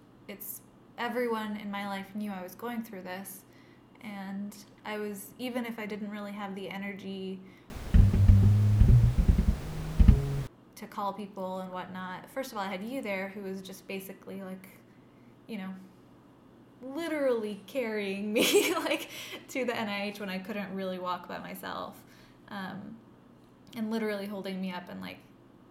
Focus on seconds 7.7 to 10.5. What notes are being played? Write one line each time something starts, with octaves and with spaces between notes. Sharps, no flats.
F2
G2
G2
G2
G#2
C3
A#2
C#3
F3
D#3
F3
D#3
D#3
C#3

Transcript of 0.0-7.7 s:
it's everyone in my life knew I was going through this and I was even if I didn't really have the energy